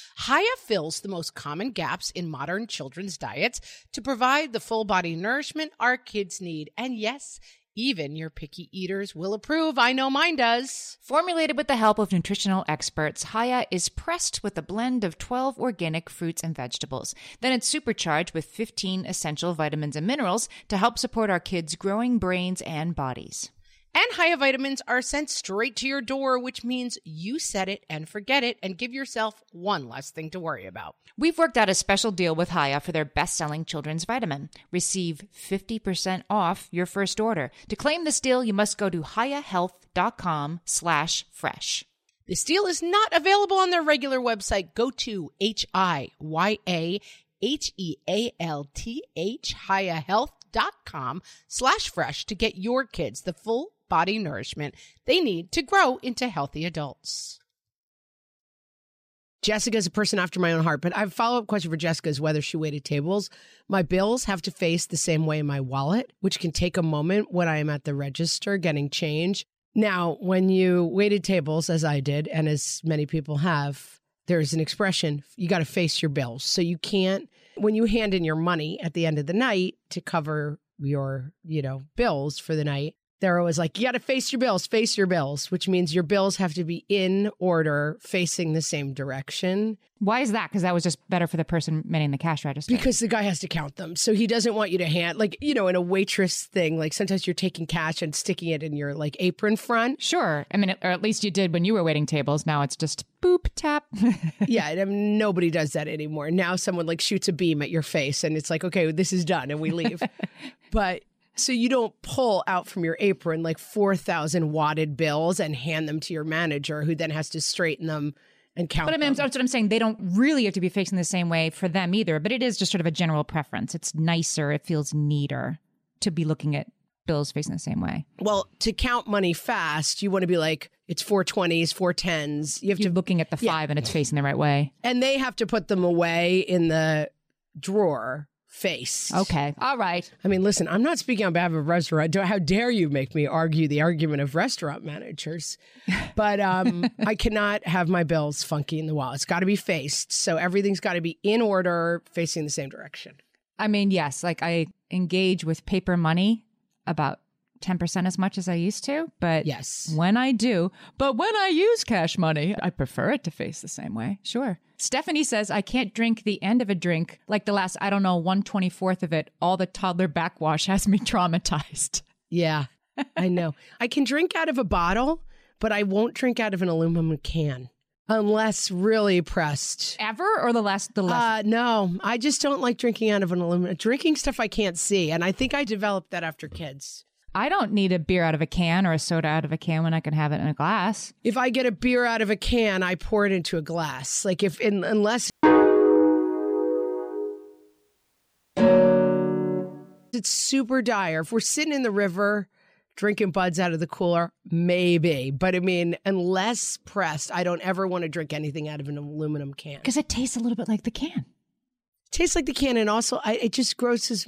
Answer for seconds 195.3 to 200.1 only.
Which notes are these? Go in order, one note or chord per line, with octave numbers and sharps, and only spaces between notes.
D#4 F#4 G#4 B4
D3 F#3 A#3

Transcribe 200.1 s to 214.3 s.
it's super dire, if we're sitting in the river drinking buds out of the cooler, maybe. But I mean, unless pressed, I don't ever want to drink anything out of an aluminum can. Because it tastes a little bit like the can. It tastes like the can, and also I, it just grosses